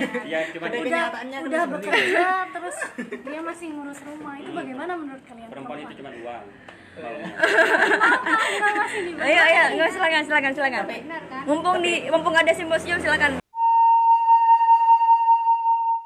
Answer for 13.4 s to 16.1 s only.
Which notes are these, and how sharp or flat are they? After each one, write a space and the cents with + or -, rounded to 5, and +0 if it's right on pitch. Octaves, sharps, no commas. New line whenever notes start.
A#5 -25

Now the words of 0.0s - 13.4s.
Ya cuma kenyataannya udah itu. bekerja terus dia masih ngurus rumah. Itu bagaimana menurut kalian perempuan itu cuma uang. Ayo ayo. Nggak silakan silakan silakan. Benar kan? Mumpung di mumpung ada simposium silakan.